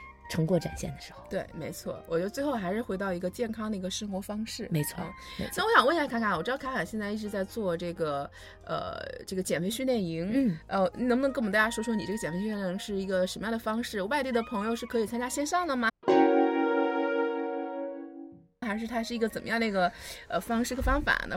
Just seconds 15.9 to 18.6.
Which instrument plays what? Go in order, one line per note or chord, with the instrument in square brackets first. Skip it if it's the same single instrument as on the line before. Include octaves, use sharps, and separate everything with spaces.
[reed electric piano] C#4 E4 G5 [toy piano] F#4 [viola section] A#4 [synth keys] B4 C#5 F#5